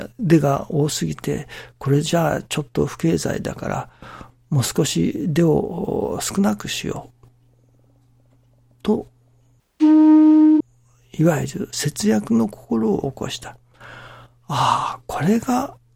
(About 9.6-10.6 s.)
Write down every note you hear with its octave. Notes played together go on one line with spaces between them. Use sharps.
D#4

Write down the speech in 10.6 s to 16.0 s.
いわゆる節約の心を起こした。ああ、これが